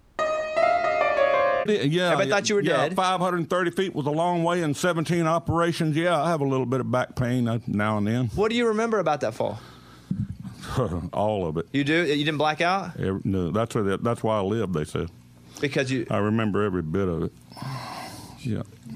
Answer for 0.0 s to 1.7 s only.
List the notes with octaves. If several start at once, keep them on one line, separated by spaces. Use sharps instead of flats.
D#5
E5
F5
D#5
D5
C#5
C5